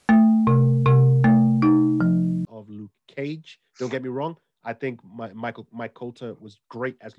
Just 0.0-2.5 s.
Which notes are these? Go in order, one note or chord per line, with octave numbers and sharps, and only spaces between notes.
A3
C3
C3
A3
D#4
F3